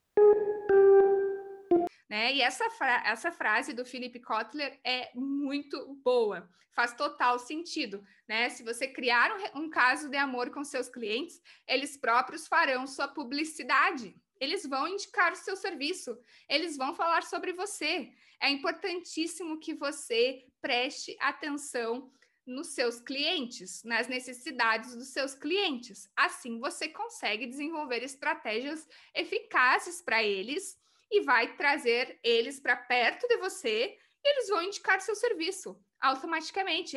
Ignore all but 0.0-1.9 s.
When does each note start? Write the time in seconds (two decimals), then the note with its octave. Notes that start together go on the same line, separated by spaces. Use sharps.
0.17 G#4
0.69 G4
1.71 F4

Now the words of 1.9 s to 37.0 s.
né? E essa, fra essa frase do Philip Kotler é muito boa, faz total sentido, né? Se você criar um, um caso de amor com seus clientes, eles próprios farão sua publicidade, eles vão indicar o seu serviço, eles vão falar sobre você. É importantíssimo que você preste atenção nos seus clientes, nas necessidades dos seus clientes. Assim, você consegue desenvolver estratégias eficazes para eles e vai trazer eles para perto de você e eles vão indicar seu serviço automaticamente.